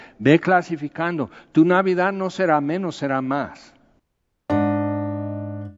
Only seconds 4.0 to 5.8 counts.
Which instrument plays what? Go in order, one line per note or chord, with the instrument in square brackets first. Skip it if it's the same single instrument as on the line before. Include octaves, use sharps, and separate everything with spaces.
[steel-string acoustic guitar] G#2 D#5 [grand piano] D4